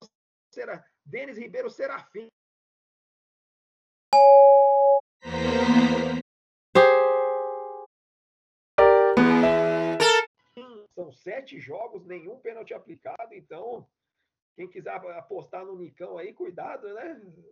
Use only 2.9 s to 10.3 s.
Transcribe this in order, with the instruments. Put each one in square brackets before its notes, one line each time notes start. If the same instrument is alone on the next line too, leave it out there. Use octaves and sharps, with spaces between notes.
[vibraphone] C#5 [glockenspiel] G#5
[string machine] E2 A#3 B3 C5 A#5 B6
[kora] G4 G#4 C5
[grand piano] G4 A#4 D5
[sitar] E2 [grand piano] B3
[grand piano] E5
[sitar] A4 A#4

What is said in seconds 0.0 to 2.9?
será, Denis Ribeiro Serafim,